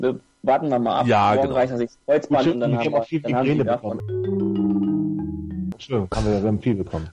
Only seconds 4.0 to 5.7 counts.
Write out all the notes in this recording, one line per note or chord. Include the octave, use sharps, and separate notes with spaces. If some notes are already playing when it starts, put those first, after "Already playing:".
Already playing: G#2
F#4
G3 G4
E4
G3 D#4
D4
D#3 D#4
E2
F#3